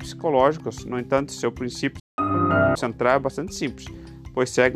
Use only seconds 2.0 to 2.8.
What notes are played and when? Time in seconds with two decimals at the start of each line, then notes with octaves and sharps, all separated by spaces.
2.18 G2 D#6
2.34 F3
2.50 C2 F6